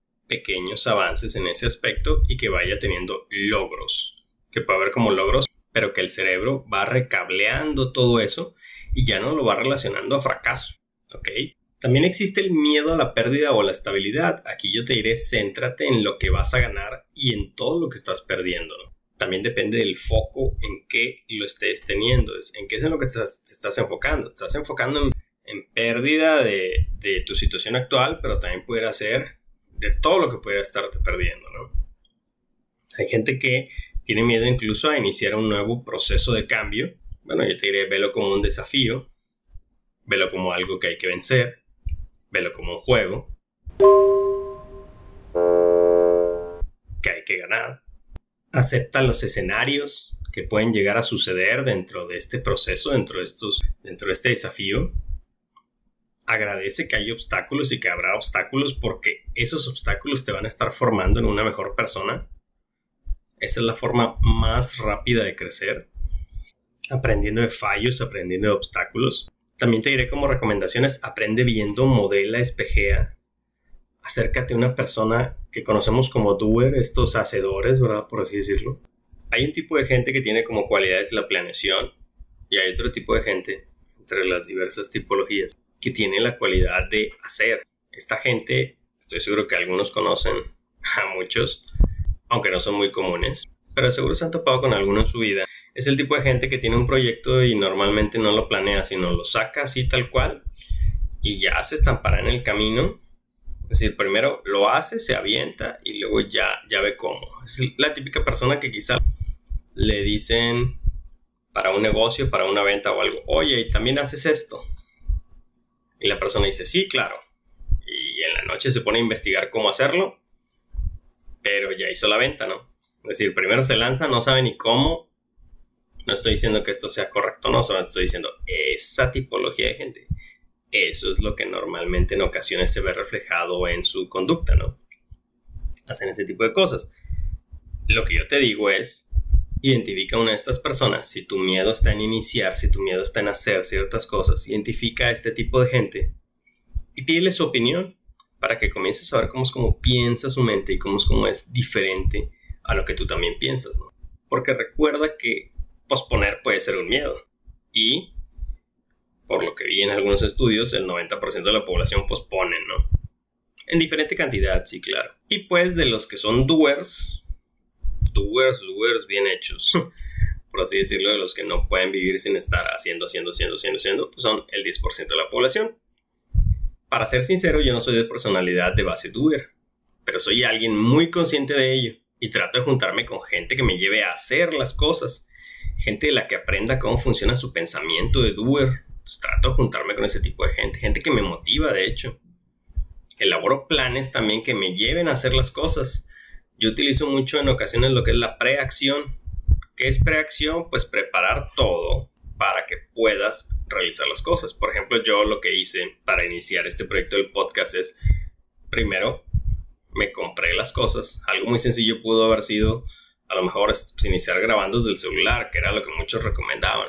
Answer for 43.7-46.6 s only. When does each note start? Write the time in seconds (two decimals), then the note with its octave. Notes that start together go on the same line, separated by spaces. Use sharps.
43.80 G4 D#5 C6
45.35 F2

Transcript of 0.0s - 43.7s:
pequeños avances en ese aspecto y que vaya teniendo logros, que puede haber como logros, pero que el cerebro va recableando todo eso y ya no lo va relacionando a fracaso, ¿ok? También existe el miedo a la pérdida o a la estabilidad. Aquí yo te diré, céntrate en lo que vas a ganar y en todo lo que estás perdiendo. También depende del foco en que lo estés teniendo, en qué es en lo que te estás, enfocando. Estás enfocando en, pérdida de, tu situación actual, pero también puede ser de todo lo que pueda estarte perdiendo. Hay gente que tiene miedo incluso a iniciar un nuevo proceso de cambio. Bueno, yo te diré, velo como un desafío, velo como algo que hay que vencer velo como un juego